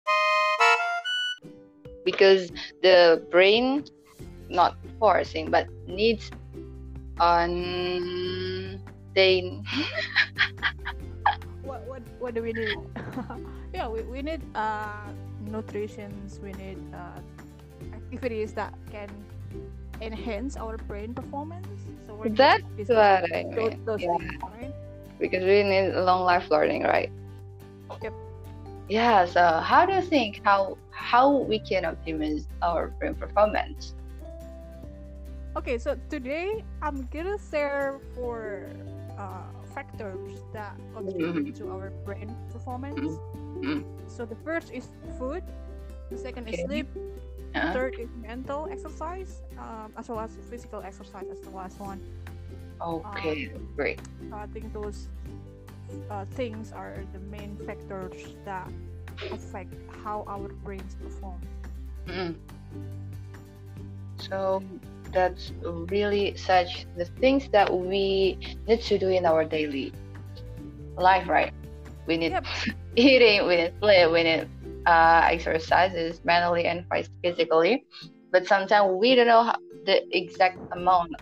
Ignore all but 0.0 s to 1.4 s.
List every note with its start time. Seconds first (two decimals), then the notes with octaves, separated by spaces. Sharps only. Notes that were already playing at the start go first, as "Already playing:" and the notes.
0.07 D#5 C6
0.60 A#4 F5 A5 B5 C#6 E6
0.78 F5
1.05 F#6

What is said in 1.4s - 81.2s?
because the brain not forcing but needs on they What what what do we need? yeah, we, we need uh nutritions. We need uh, activities that can enhance our brain performance. So we're That's what I mean. those Yeah, things, right? because we need long life learning, right? Yep. Yeah. So, how do you think how how we can optimize our brain performance? Okay, so today I'm gonna share four uh, factors that contribute to our brain performance. Mhm. So the first is food, the second is sleep, Uh, third is mental exercise, um, as well as physical exercise as the last one. okay, great. I think those uh, things are the main factors that affect how our brains perform. Mm. So that's really such the things that we need to do in our daily life, right? We need Yep. eating, we need sleep, we need uh, exercises mentally and physically. But sometimes we don't know how, the exact amount